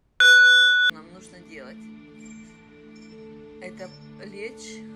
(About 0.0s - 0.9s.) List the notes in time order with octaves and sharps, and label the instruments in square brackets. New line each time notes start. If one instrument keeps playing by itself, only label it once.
[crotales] F#6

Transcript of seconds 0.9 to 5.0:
нам нужно делать, это лечь,